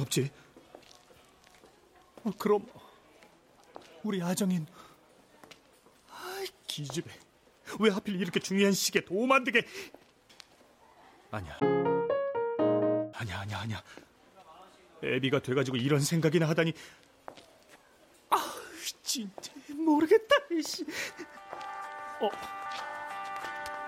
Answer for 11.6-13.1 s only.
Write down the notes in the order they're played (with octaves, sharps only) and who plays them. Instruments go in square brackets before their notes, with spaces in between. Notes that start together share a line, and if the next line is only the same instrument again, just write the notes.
[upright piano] C#2 C#3 F3 G#4
A#4
C#5
A#4
A#2 G#3 D#4
D#4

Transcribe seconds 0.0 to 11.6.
없지 어, 그럼 우리 아정인 아이 기집애 왜 하필 이렇게 중요한 시기에 도움 안 되게 아니야